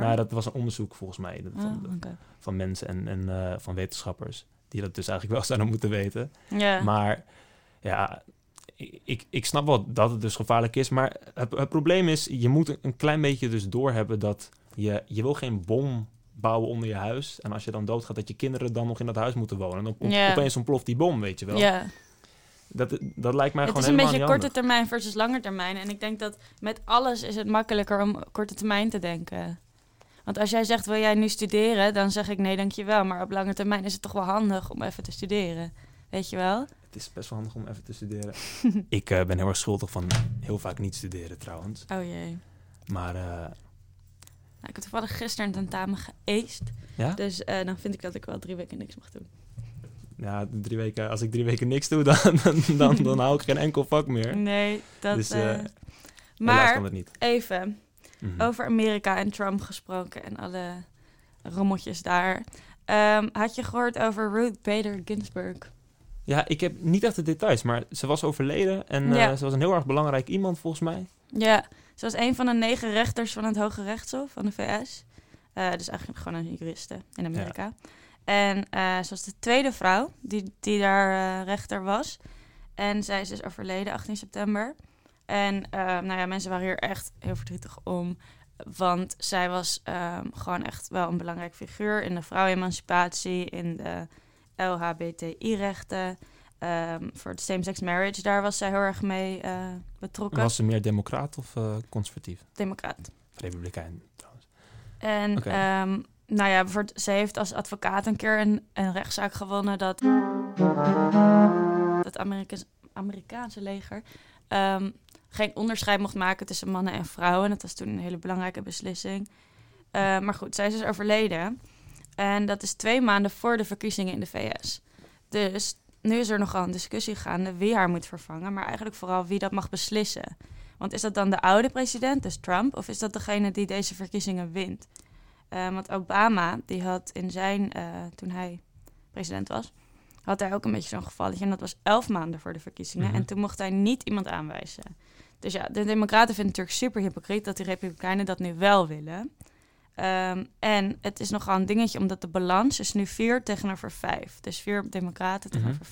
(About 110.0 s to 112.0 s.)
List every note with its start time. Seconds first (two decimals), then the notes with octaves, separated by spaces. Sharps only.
110.02 G#3 C4
110.20 G3
110.57 D#3 F#3
110.75 D3
110.85 G3
110.93 D#3
111.12 E3 G#3
111.40 F3